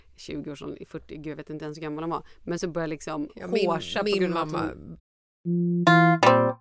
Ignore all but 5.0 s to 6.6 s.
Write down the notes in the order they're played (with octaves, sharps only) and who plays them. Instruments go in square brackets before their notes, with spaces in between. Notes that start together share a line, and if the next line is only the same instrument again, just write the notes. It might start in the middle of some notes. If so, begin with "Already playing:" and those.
[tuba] F3
[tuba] E3 [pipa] F4
[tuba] A#2 [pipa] G3 C4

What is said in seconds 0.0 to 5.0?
20-årsåldern, 40, gud jag vet inte ens hur gammal de var. Men så börjar liksom Ja, min hårsa på grund av att mamma hon...